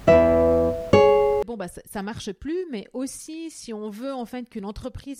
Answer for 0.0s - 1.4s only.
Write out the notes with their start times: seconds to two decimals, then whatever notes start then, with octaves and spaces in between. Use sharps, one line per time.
0.07 E2 E3 B4 E5
0.93 G#4 C#5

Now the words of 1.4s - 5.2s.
bon bah ça, ça, marche plus, mais aussi si on veut en fait qu'une entreprise